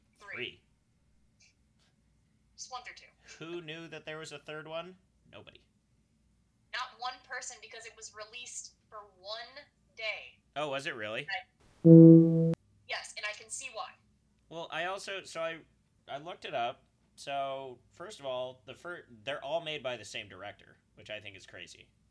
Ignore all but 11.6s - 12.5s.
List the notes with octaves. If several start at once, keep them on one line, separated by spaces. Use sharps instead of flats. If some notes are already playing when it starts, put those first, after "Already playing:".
E3